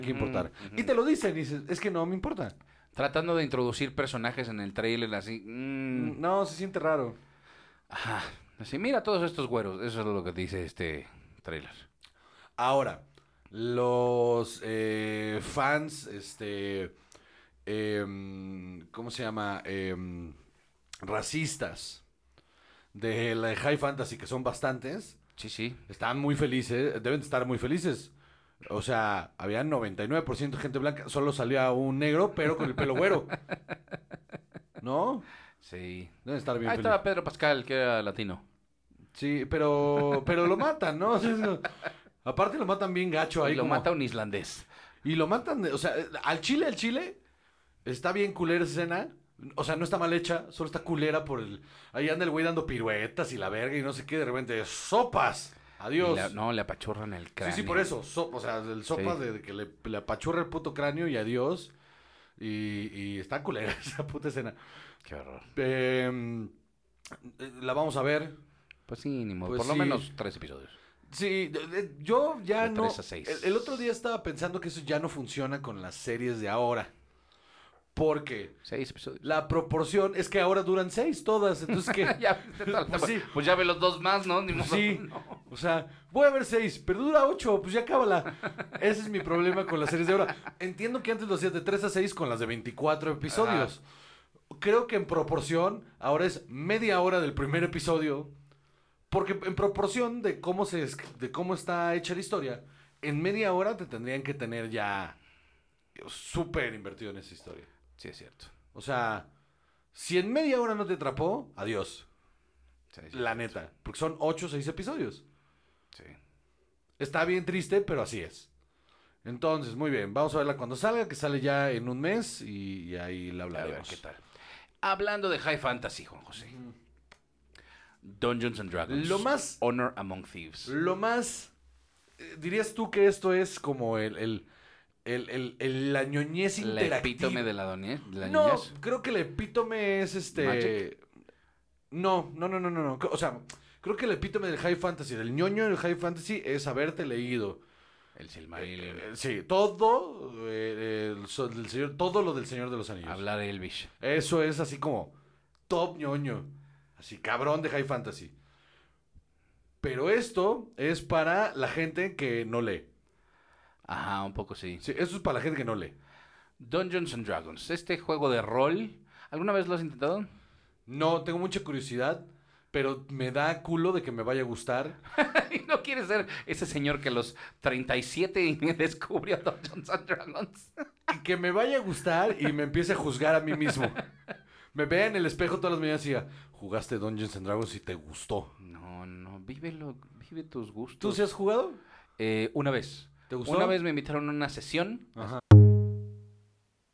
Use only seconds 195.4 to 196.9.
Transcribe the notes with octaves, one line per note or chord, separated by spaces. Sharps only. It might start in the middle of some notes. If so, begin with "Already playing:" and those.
G#2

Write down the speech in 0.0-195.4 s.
que importar? Y te lo dicen y dices, es que no me importa. Tratando de introducir personajes en el tráiler así. mm, No, se siente raro. Ajá. Así, mira todos estos güeros. Eso es lo que dice este tráiler. Ahora, los eh, fans, este, em, ¿cómo se llama? Em, racistas de la de High Fantasy, que son bastantes, Sí, sí. están muy felices, deben de estar muy felices. O sea, había 99% de gente blanca, solo salía un negro, pero con el pelo güero. ¿No? Sí. Deben estar bien Ahí estaba Pedro Pascal, que era latino. Sí, pero, pero lo matan, ¿no? O sea, es- aparte lo matan bien gacho ahí. y lo como- mata un islandés. Y lo matan, de- o sea, al chile, al chile, está bien culera esa escena. O sea, no está mal hecha, solo está culera por el... Ahí anda el güey dando piruetas y la verga y no sé qué, de repente, ¡sopas! Adiós. La- no, le apachurran el cráneo. sí, sí, por eso. so- o sea, el sopa Sí. de que le, le apachurra el puto cráneo y adiós. Y, y está culera esa puta escena. Qué horror. Eh, la vamos a ver. Pues sí, ni modo. Pues por lo menos tres episodios. Sí, yo ya De no. tres a seis. El, el otro día estaba pensando que eso ya no funciona con las series de ahora. Porque Seis episodios. la proporción es que ahora duran seis todas. Entonces que. ya, Pues sí. Pues ya ve los dos más, ¿no? Ni modo. Sí, No. o sea, voy a ver seis, pero dura ocho, pues ya cábala. Ese es mi problema con las series de ahora. Entiendo que antes lo hacías de 3 a 6 con las de 24 episodios. Creo que en proporción, ahora es media hora del primer episodio. Porque en proporción de cómo, se, de cómo está hecha la historia, en media hora te tendrían que tener ya súper invertido en esa historia. Sí, es cierto. O sea, si en media hora no te atrapó, adiós. Sí, sí, La sí. neta. Porque son 8 o 6 episodios. Sí. Está bien triste, pero así es. Entonces, muy bien, vamos a verla cuando salga, que sale ya en un mes y, y ahí la A ver hablaremos. qué tal. Hablando de High Fantasy, Juan José. Dungeons and Dragons. Lo más- Honor Among Thieves. Lo más... eh, ¿Dirías tú que esto es como el... el, el, el- el- la ñoñez La interactiva? epítome de la, doñez, de la No, creo que el epítome es este... Magic. No, no, no, no, no, no. O sea, creo que el epítome del High Fantasy, del ñoño del High Fantasy es haberte leído. El Silmarillion. Eh, sí, todo, eh, el so- del señor, todo lo del Señor de los Anillos. Hablar Elvish. Eso es así como top ñoño. Así cabrón de high fantasy. Pero esto es para la gente que no lee. Ajá, un poco sí. Sí, eso es para la gente que no lee. Dungeons and Dragons. Este juego de rol. ¿Alguna vez lo has intentado? No, tengo mucha curiosidad, pero me da culo de que me vaya a gustar. y no quieres ser ese señor que a los 37 y me descubrió Dungeons and Dragons. Y que me vaya a gustar y me empiece a juzgar a mí mismo. Me vea en el espejo todas las mañanas y diga, jugaste Dungeons and Dragons y te gustó. No, no, vívelo, vive tus gustos. ¿Tú sí has jugado? Eh, una vez. ¿Te gustó? Una vez me invitaron a una sesión, Ajá.